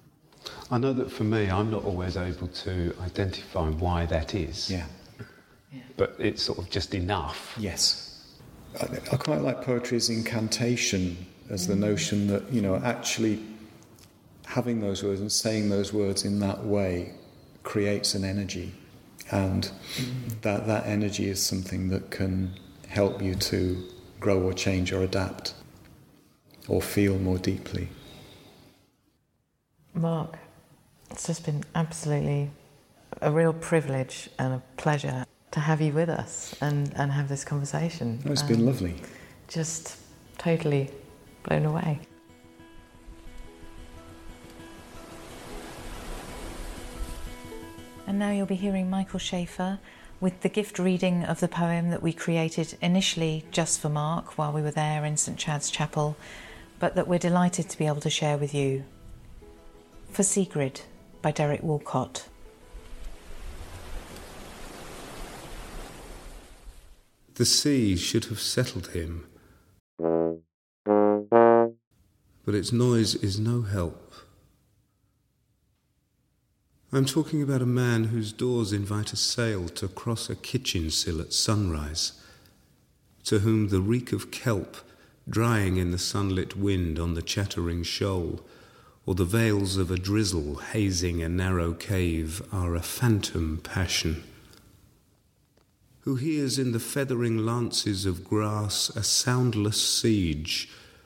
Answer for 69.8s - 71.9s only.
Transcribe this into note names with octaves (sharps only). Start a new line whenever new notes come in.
E2
G#2
A#2